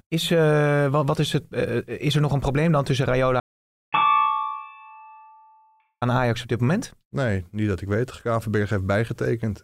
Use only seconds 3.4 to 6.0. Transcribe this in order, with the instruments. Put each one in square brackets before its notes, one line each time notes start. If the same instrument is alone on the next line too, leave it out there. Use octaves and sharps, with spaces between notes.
[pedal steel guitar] A5 C#6 D6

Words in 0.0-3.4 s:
Is, eh, wat, wat is, het, eh, is er nog een probleem dan tussen Rayola